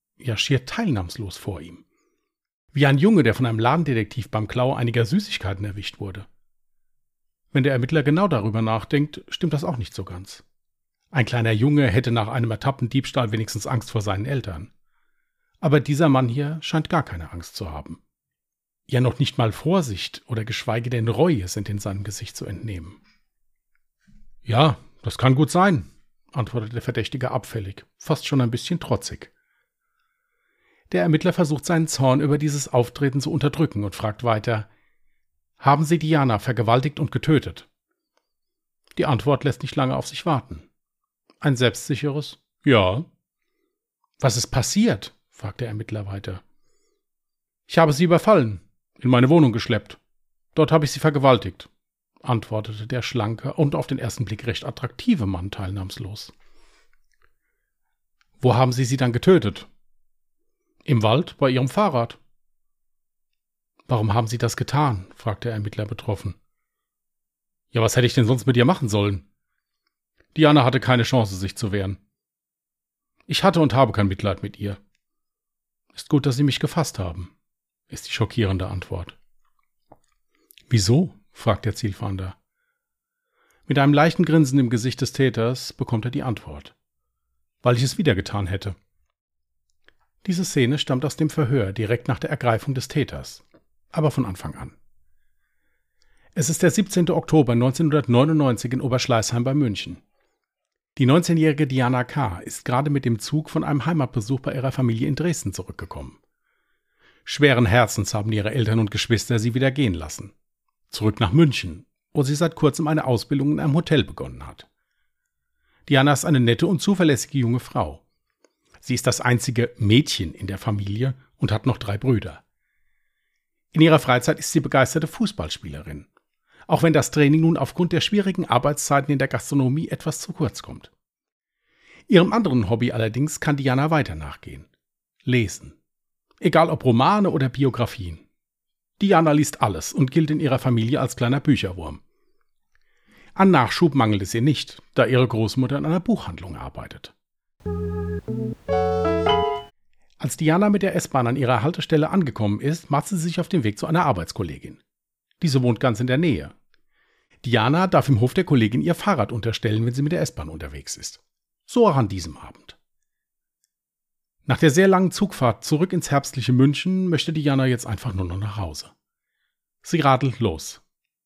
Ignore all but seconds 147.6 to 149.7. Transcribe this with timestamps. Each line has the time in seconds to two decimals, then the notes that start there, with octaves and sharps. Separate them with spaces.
147.66 F2 G#4
148.28 B2 A3
148.68 F2 A4 C#5 F#5
149.05 E4
149.26 G#4 F5 B5 F#7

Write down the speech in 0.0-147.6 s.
ja schier teilnahmslos vor ihm. Wie ein Junge, der von einem Ladendetektiv beim Klau einiger Süßigkeiten erwischt wurde. Wenn der Ermittler genau darüber nachdenkt, stimmt das auch nicht so ganz. Ein kleiner Junge hätte nach einem ertappten Diebstahl wenigstens Angst vor seinen Eltern. Aber dieser Mann hier scheint gar keine Angst zu haben. Ja, noch nicht mal Vorsicht oder geschweige denn Reue sind in seinem Gesicht zu entnehmen. Ja, das kann gut sein, antwortet der Verdächtige abfällig, fast schon ein bisschen trotzig. Der Ermittler versucht seinen Zorn über dieses Auftreten zu unterdrücken und fragt weiter Haben Sie Diana vergewaltigt und getötet? Die Antwort lässt nicht lange auf sich warten. Ein selbstsicheres Ja. Was ist passiert? fragte der Ermittler weiter. Ich habe sie überfallen, in meine Wohnung geschleppt. Dort habe ich sie vergewaltigt, antwortete der schlanke und auf den ersten Blick recht attraktive Mann teilnahmslos. Wo haben Sie sie dann getötet? Im Wald, bei Ihrem Fahrrad. Warum haben Sie das getan? fragte der Ermittler betroffen. Ja, was hätte ich denn sonst mit ihr machen sollen? Diana hatte keine Chance, sich zu wehren. Ich hatte und habe kein Mitleid mit ihr. Ist gut, dass Sie mich gefasst haben, ist die schockierende Antwort. Wieso? fragt der Zielfahnder. Mit einem leichten Grinsen im Gesicht des Täters bekommt er die Antwort. Weil ich es wieder getan hätte. Diese Szene stammt aus dem Verhör direkt nach der Ergreifung des Täters, aber von Anfang an. Es ist der 17. Oktober 1999 in Oberschleißheim bei München. Die 19-jährige Diana K. ist gerade mit dem Zug von einem Heimatbesuch bei ihrer Familie in Dresden zurückgekommen. Schweren Herzens haben ihre Eltern und Geschwister sie wieder gehen lassen zurück nach München, wo sie seit kurzem eine Ausbildung in einem Hotel begonnen hat. Diana ist eine nette und zuverlässige junge Frau. Sie ist das einzige Mädchen in der Familie und hat noch drei Brüder. In ihrer Freizeit ist sie begeisterte Fußballspielerin, auch wenn das Training nun aufgrund der schwierigen Arbeitszeiten in der Gastronomie etwas zu kurz kommt. Ihrem anderen Hobby allerdings kann Diana weiter nachgehen. Lesen. Egal ob Romane oder Biografien. Diana liest alles und gilt in ihrer Familie als kleiner Bücherwurm. An Nachschub mangelt es ihr nicht, da ihre Großmutter in einer Buchhandlung arbeitet.